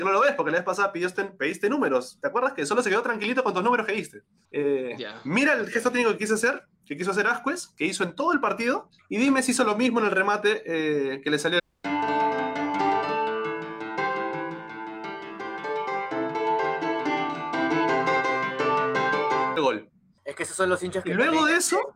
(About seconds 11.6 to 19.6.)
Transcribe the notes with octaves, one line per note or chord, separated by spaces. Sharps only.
G2 D4
A3
D4
G2
C4
G2
G2 D4
G2
D4 G4
A3
A4 D5
A3
A2
E3
A2
A2
G3 G4 C5
A2
E3
A2
A2
A2
G3
A2
A2 G4 C5
G3
A4 D5
G3
G4 C5
G3
C3 E4 A4
E2
E4 A4
E2
G4 C5
E2
E2 E4 A4
C3
D4 G4
E2
D4
E2
C3 C4 E4
E3 E4 A4
C3 G4 C5
C3 G4 C5
C3 G4 C5
G3
C3 A4 D5
C3
G3 G4 C5
G3 A4 D5
C3 G4 C5